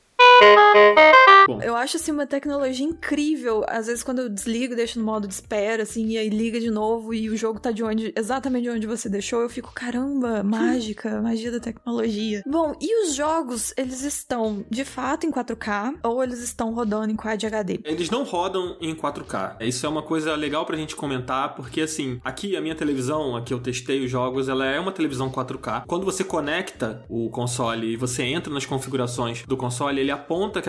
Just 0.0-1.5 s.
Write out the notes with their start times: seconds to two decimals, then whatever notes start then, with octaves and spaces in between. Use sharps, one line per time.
0.20 B4
0.41 G#3
0.56 G#4
0.74 G#3
0.97 D#4
1.13 C5
1.27 G4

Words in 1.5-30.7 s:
bom. Eu acho, assim, uma tecnologia incrível. Às vezes, quando eu desligo, deixo no modo de espera, assim, e aí liga de novo e o jogo tá de onde, exatamente de onde você deixou, eu fico, caramba, mágica, magia da tecnologia. Bom, e os jogos, eles estão de fato em 4K ou eles estão rodando em Quad HD? Eles não rodam em 4K. Isso é uma coisa legal pra gente comentar, porque assim, aqui a minha televisão, aqui eu testei os jogos, ela é uma televisão 4K. Quando você conecta o console e você entra nas configurações do console, ele aponta que